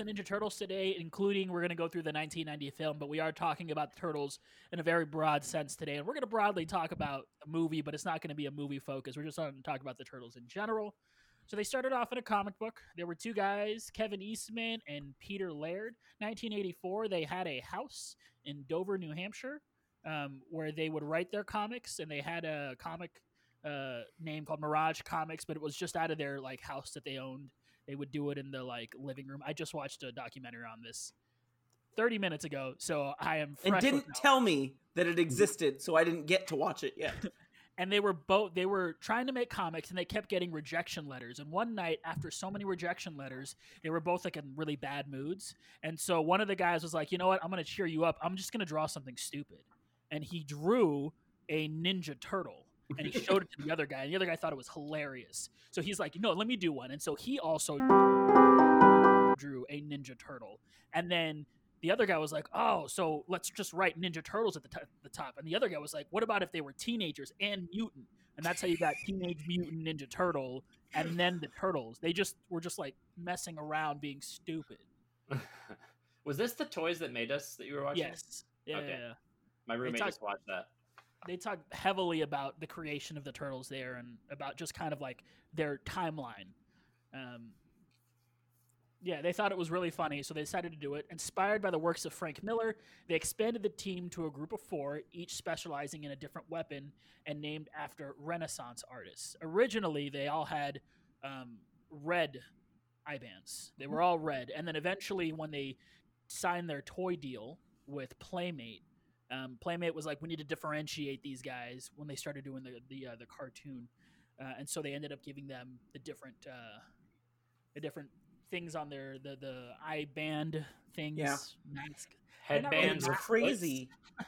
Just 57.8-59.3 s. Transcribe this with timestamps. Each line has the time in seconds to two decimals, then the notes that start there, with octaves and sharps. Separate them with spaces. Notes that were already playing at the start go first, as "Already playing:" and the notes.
Already playing: C4
57.89 G3 G4 B4
58.28 G#4
58.35 C4 G4 B4
58.58 D#4 G4
58.81 G3 G4 B4
59.04 G4 B4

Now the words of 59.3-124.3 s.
drew a ninja turtle and then the other guy was like, "Oh, so let's just write Ninja Turtles at the, t- the top." And the other guy was like, "What about if they were teenagers and mutant?" And that's how you got Teenage Mutant Ninja Turtle, and then the Turtles. They just were just like messing around, being stupid. Was this the toys that made us that you were watching? Yes, yeah, Okay. yeah, yeah. My roommate talk- just watched that. They talk heavily about the creation of the Turtles there, and about just kind of like their timeline. Um, yeah, they thought it was really funny, so they decided to do it. Inspired by the works of Frank Miller, they expanded the team to a group of four, each specializing in a different weapon and named after Renaissance artists. Originally, they all had um, red eye bands. They were all red, and then eventually, when they signed their toy deal with Playmate, um, Playmate was like, "We need to differentiate these guys." When they started doing the the uh, the cartoon, uh, and so they ended up giving them the different uh, the different things on their the the eye band things Yeah. mask. They're really Headbands. crazy.